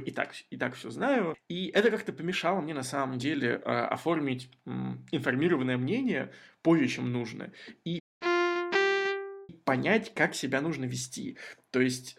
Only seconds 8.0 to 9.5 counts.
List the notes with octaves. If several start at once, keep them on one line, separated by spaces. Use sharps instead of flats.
F4
G4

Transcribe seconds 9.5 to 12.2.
понять, как себя нужно вести. То есть